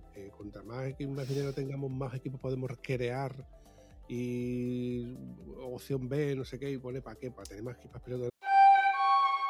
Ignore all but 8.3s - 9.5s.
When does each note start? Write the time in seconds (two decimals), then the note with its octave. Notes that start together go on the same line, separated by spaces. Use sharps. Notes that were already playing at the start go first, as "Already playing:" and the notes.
8.45 G5
8.95 C#6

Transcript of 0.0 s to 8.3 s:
Que contra más, más dinero tengamos, más equipos podemos crear y opción B, no sé qué, y pone para qué, para tener más equipos pilotos de